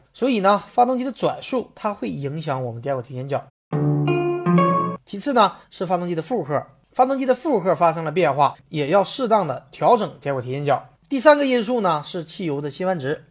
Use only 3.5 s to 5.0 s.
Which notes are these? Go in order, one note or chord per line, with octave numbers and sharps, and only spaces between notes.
D2
F4
F3
C#5
B1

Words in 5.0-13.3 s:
其次呢是发动机的负荷，发动机的负荷发生了变化，也要适当的调整点火提前角。第三个因素呢是汽油的辛烷值。